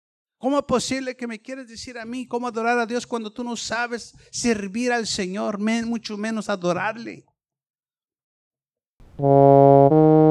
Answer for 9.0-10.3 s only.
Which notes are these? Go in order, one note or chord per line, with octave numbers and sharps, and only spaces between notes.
C#3
D#3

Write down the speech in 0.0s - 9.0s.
¿Cómo es posible que me quieres decir a mí cómo adorar a Dios cuando tú no sabes servir al Señor, mucho menos adorarle?